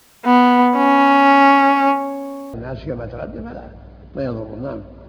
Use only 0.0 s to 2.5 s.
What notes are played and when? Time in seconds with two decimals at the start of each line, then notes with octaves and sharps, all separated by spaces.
0.25 B3
0.77 C#4